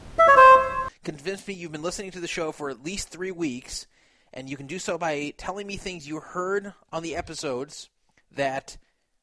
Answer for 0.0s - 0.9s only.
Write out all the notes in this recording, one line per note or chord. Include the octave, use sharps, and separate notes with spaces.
E5
C#5
C5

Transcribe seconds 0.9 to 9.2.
Convince me you've been listening to the show for at least three weeks, and you can do so by telling me things you heard on the episodes that